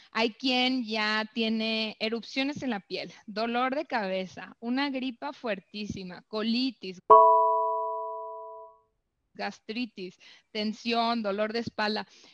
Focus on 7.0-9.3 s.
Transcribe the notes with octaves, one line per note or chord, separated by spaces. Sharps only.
A4 E5 B5 C#6